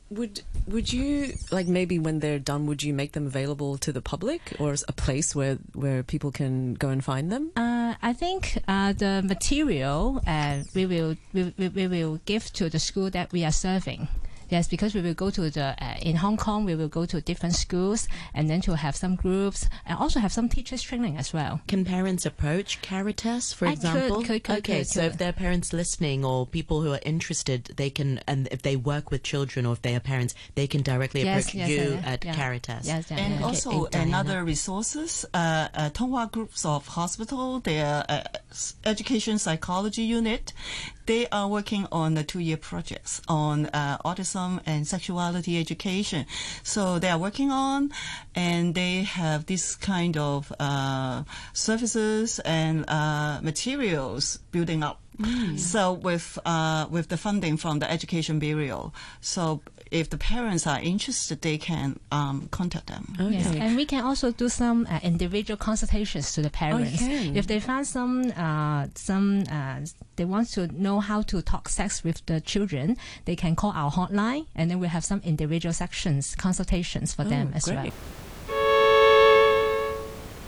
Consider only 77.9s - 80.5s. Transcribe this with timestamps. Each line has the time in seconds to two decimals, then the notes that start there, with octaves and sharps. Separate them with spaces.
78.54 A4 C#5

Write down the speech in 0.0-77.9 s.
Would would you like maybe when they're done? Would you make them available to the public or a place where where people can go and find them? Uh, I think uh, the material uh, we will we, we, we will give to the school that we are serving. Yes, because we will go to the uh, in Hong Kong, we will go to different schools and then to have some groups and also have some teachers training as well. Can parents approach Caritas, for I example? could, could, okay, could, so could. if there are parents listening or people who are interested, they can, and if they work with children or if they are parents, they can directly Yes, approach yes, you yeah, at yeah. Caritas. Yes, yeah, And yeah. also Okay, Diana. another resources, uh, uh, Tung Wah groups of hospital, their uh, education psychology unit, they are working on the two-year projects on uh, autism and sexuality education. So they are working on, and they have this kind of uh, services and uh, materials building up. So with uh, with the funding from the Education Bureau, so if the parents are interested, they can um, contact them. Yes, Okay. and we can also do some uh, individual consultations to the parents. can. If they find some, uh, some, uh, they want to know how to talk sex with the children, they can call our hotline, and then we have some individual sections, consultations for them as great.